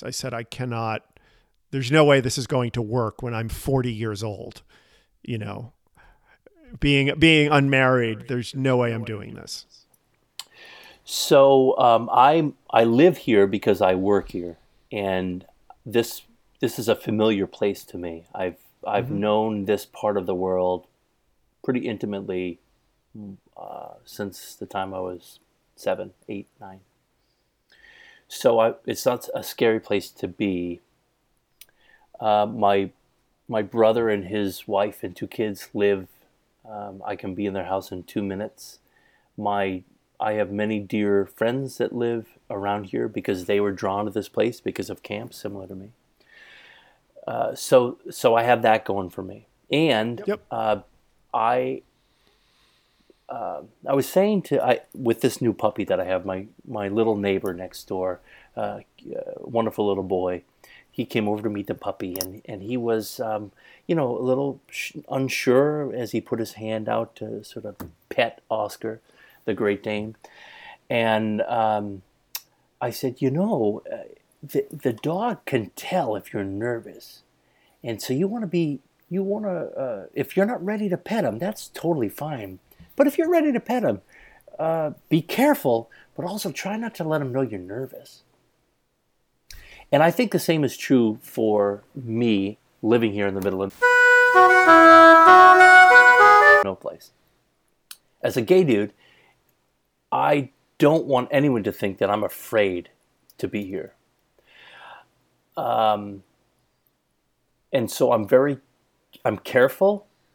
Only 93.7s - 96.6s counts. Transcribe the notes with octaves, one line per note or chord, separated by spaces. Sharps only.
B4
F#4
F#5
E4
F#4
F#5
B4
G#4
D5